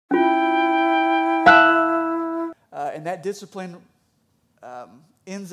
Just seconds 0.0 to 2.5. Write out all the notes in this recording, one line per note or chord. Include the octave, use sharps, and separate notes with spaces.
C#4 E4 F4 G5
E5 F5 A5 E6 F#6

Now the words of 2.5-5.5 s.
uh, and that discipline um, ends